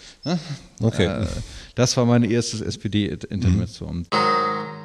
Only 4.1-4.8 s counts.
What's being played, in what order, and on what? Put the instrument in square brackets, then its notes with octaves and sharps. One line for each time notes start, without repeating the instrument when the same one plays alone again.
[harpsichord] G#2 D#3 F#3